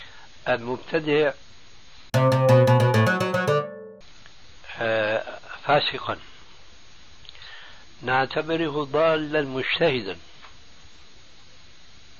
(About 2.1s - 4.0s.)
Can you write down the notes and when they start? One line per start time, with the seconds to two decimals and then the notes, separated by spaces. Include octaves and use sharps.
2.14 C3
2.32 C3
2.49 B2
2.67 B2
2.80 B2
2.94 A2
3.06 F#3
3.20 F#3
3.34 F#3
3.48 D3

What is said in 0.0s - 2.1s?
المبتدع